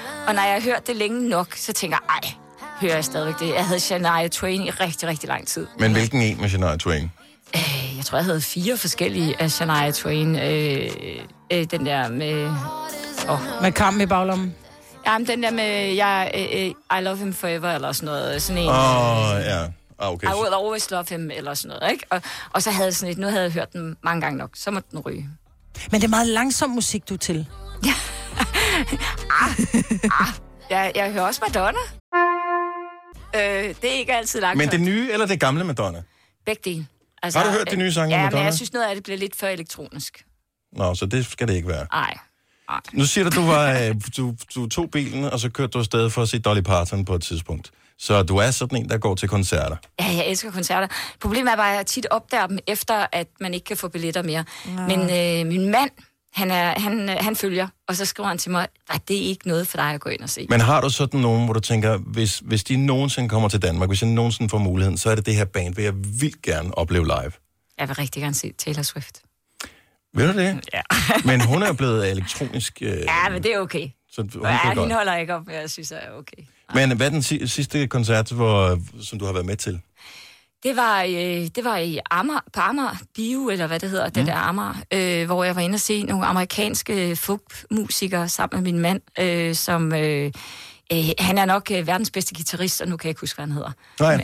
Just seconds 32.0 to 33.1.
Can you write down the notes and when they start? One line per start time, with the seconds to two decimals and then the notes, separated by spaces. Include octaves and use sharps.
32.13 F4
32.46 F4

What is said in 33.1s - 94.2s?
Øh, det er ikke altid langsomt. Men det nye eller det gamle Madonna? Begge dele. Har du hørt de nye sange ja, af Ja, Madonna? men jeg synes noget af det bliver lidt for elektronisk. Nå, så det skal det ikke være. Nej. Nu siger du, du, var, øh, du, du tog bilen, og så kørte du afsted for at se Dolly Parton på et tidspunkt. Så du er sådan en, der går til koncerter. Ja, jeg elsker koncerter. Problemet er bare, at jeg tit opdager dem efter, at man ikke kan få billetter mere. Men øh, min mand, han, er, han, øh, han følger, og så skriver han til mig, at det er ikke noget for dig at gå ind og se. Men har du sådan nogen, hvor du tænker, hvis, hvis de nogensinde kommer til Danmark, hvis jeg nogensinde får muligheden, så er det det her band, vil jeg vildt gerne opleve live. Jeg vil rigtig gerne se Taylor Swift. Ved du det? Ja. Men hun er jo blevet elektronisk, øh, Ja, men det er okay. så hun Ja, kan hende holder ikke op, jeg synes, er okay. Men hvad er den si- sidste koncert, hvor, som du har været med til? Det var, øh, det var i Amager, på Amager Bio, eller hvad det hedder, mm. det der Amager, øh, hvor jeg var inde og se nogle amerikanske folkmusikere sammen med min mand, øh, som... Øh, øh, han er nok øh, verdens bedste guitarist, og nu kan jeg ikke huske, hvad han hedder. Nej.